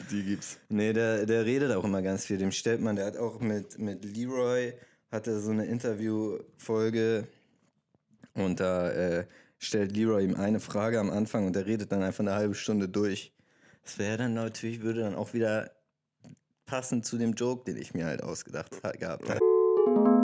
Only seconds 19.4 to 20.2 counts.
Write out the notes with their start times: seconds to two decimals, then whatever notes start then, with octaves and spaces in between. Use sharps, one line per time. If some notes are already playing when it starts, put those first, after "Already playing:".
Already playing: F#4 A4
19.77 G#4
19.86 B3
19.96 A3
20.05 B3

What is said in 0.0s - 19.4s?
Die gibt's. Nee, der, der redet auch immer ganz viel. Dem stellt man, der hat auch mit, mit Leroy, hatte so eine Interviewfolge und da äh, stellt Leroy ihm eine Frage am Anfang und der redet dann einfach eine halbe Stunde durch. Das wäre dann natürlich, würde dann auch wieder passend zu dem Joke, den ich mir halt ausgedacht ha- gehabt hatte.